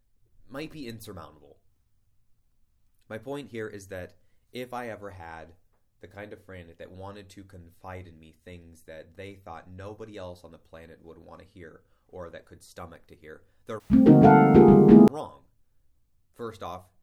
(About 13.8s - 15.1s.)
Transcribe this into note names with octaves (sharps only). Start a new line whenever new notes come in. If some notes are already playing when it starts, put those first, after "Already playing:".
G3 A3 C4
D3 F3 A#3 D#4 F#4 A#4
G3 G#3 A4 F5 F#5
G#3 A#3 F4 G4 G#4 A#4
D#3 G3 G#3
G3 A3 B3 C4 E4 G#4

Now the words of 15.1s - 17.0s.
wrong. First off,